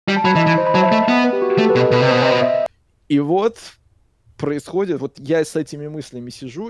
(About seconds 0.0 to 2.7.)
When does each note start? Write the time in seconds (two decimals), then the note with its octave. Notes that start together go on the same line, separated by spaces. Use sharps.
0.08 G3
0.16 A5
0.25 F#3 B5
0.36 E3 D#5
0.47 E3
0.58 C5
0.67 B5
0.75 F#3 A5
0.83 E5
0.92 A3 D#5
1.08 B3
1.24 B4
1.33 G4
1.42 F#4
1.50 G4
1.58 A3 A4
1.70 B4
1.75 B2
1.80 D#5
1.91 B2 B4
2.02 C3
2.08 B2 C5
2.22 C3 D#5
2.31 B2
2.42 E5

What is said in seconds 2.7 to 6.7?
И вот происходит, вот я с этими мыслями сижу,